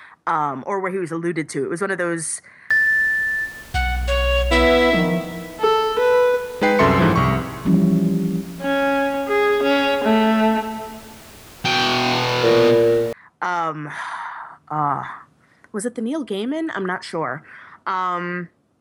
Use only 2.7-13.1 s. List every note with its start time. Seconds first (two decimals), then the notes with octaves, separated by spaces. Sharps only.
2.71 A6
3.74 B1 F#5
4.08 C#5
4.52 B3 E4 E5
4.93 D#3 F3
5.60 A4
5.99 B4
6.61 G#3 D#4 B4 G5 C7
6.79 C2 F#2 A4 E5 C6 C#7
6.99 G#2 E3 F3
7.16 C2 C#6
7.65 E3 F3 G3 A#3 C#4 E4
8.62 C#4
9.28 G#4
9.63 C#4
10.04 A3
11.65 B2 G5
12.43 A#2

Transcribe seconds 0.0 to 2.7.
um, or where he was alluded to. It was one of those.